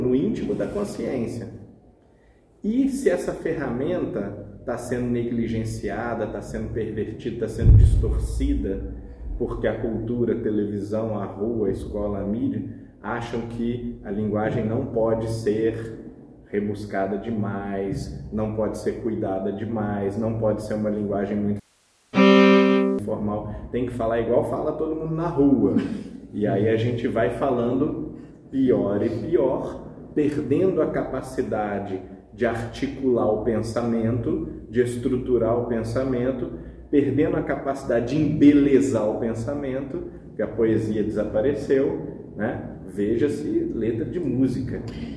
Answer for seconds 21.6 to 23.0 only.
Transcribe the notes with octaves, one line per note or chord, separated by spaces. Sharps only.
G3 C4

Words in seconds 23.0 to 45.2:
formal, tem que falar igual fala todo mundo na rua. E aí a gente vai falando pior e pior, perdendo a capacidade de articular o pensamento, de estruturar o pensamento, perdendo a capacidade de embelezar o pensamento, que a poesia desapareceu, né? Veja-se letra de música. O